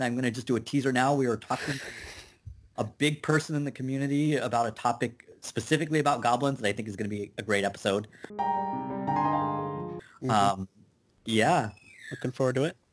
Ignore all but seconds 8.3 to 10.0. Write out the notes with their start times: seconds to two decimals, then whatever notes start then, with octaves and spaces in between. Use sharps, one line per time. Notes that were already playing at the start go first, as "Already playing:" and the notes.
Already playing: G#3
8.39 G3 G5 A#5
8.56 G3
8.73 C3
8.90 G3
9.07 D3 G5 A#5
9.16 G#5 C6
9.24 G2 D#5 G5
9.32 F5 G#5
9.41 G#3
9.58 G#3
9.75 F3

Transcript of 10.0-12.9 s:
Mhm. Um, yeah, looking forward to it.